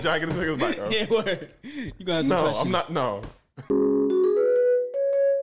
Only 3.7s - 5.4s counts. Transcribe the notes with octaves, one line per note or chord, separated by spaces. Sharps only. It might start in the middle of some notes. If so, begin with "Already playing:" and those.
Already playing: G#3 C#4 F#4 G#4
F#4
G#4
B4
B4
C#5
C#5